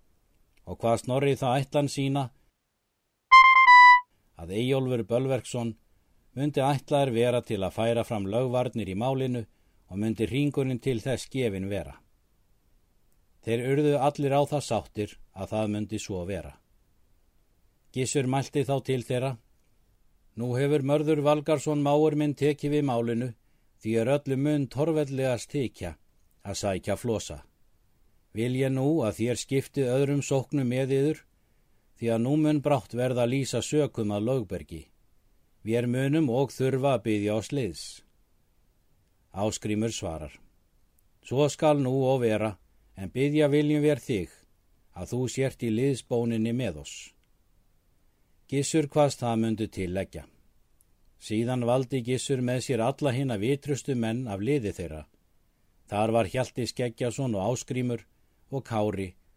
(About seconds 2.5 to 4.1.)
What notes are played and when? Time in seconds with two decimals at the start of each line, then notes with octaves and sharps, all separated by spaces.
3.32 C6
3.44 C6
3.55 C6
3.67 B5